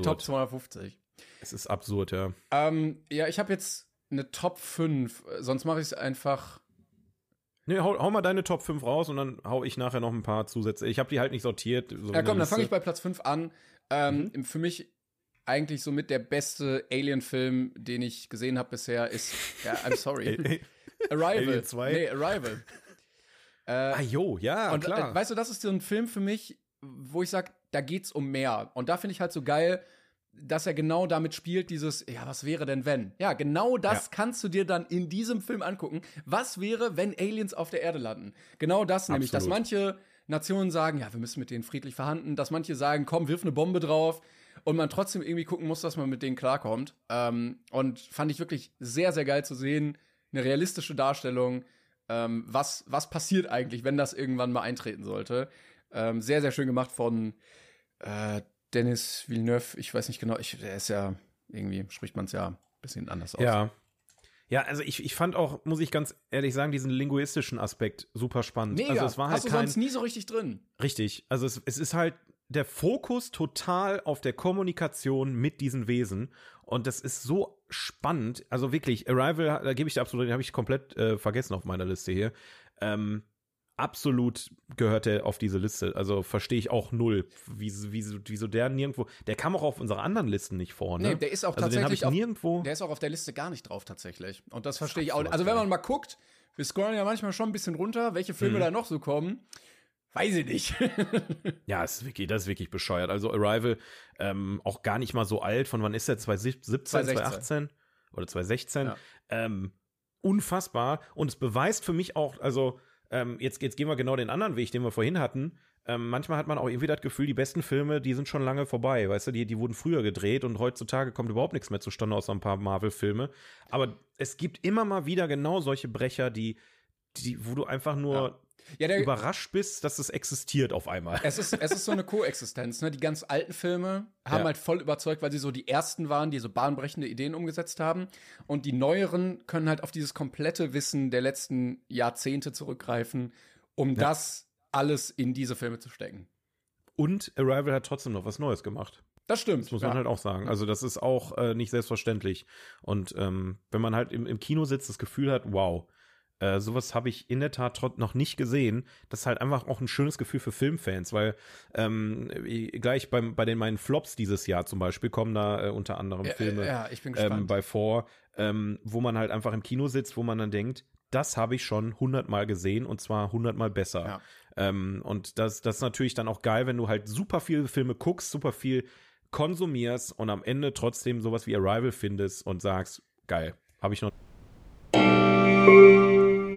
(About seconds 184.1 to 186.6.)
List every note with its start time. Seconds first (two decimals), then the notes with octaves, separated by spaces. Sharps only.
184.94 B1 G3
185.67 G4